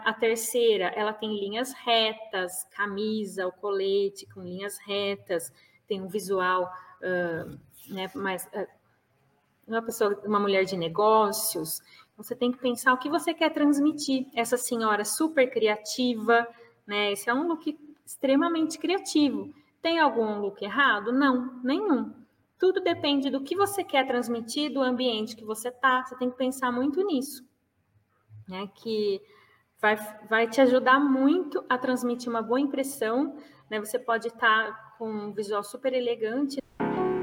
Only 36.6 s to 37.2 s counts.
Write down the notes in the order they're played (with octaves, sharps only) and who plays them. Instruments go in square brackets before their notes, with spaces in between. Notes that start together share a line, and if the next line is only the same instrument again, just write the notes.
[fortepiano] C#3 F3 G#3 B3 D#4
[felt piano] F#4